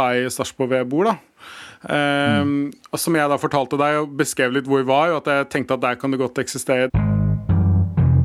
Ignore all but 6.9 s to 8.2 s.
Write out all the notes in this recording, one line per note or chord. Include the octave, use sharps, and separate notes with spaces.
G#1 B2 G#3
F#2 E3 G3
F2 C3 D#3 E3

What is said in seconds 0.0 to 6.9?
her i Sarpsborg hvor jeg bor, da. Eh, og Som jeg da fortalte deg og beskrev litt hvor jeg var, og at jeg tenkte at der kan det godt eksistere.